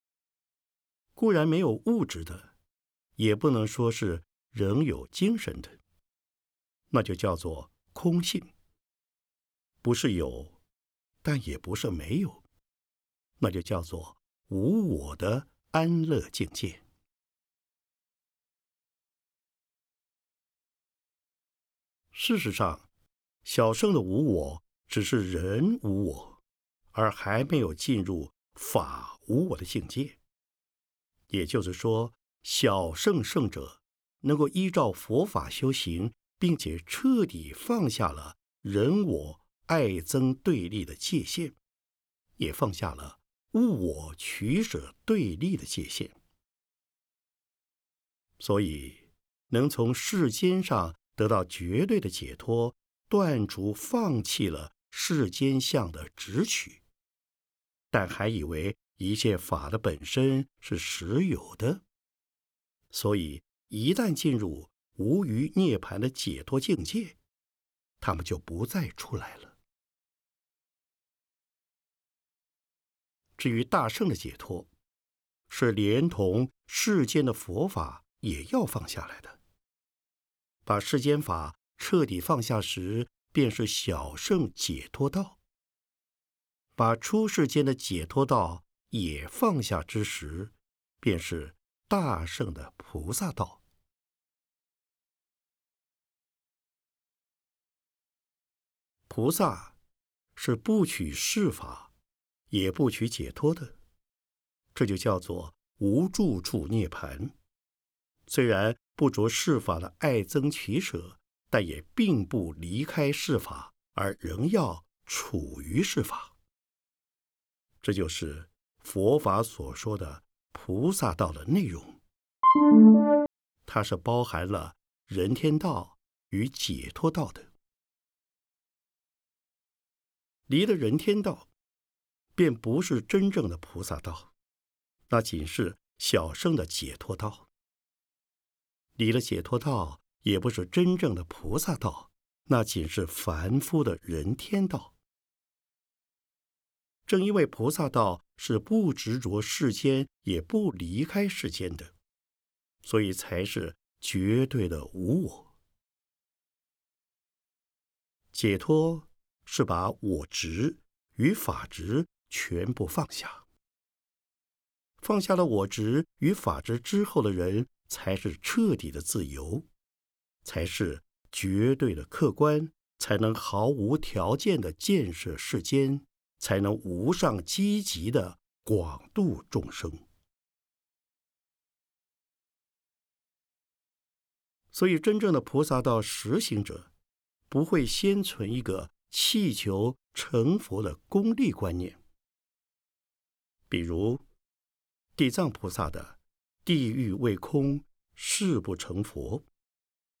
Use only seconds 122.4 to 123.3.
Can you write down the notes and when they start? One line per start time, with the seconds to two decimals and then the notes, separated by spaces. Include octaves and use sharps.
122.43 C6
122.55 D4
122.71 A3
122.94 D4